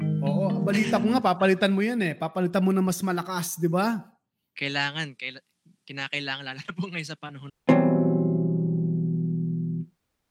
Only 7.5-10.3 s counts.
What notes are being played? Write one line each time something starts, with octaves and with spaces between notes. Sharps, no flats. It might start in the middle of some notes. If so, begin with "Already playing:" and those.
B2 E3 F#3 G3 C4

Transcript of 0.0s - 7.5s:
Oo, balita ko nga, papalitan mo yan eh. Papalitan mo na mas malakas, di ba? Kailangan, kaila, kinakailangan lalo po ngayon sa panahon